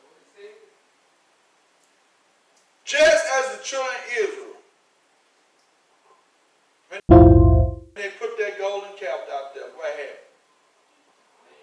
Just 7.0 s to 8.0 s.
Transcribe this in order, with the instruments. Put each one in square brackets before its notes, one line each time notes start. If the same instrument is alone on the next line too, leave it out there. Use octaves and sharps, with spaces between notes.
[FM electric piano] A#1 E2 G#2 E4 F4 C5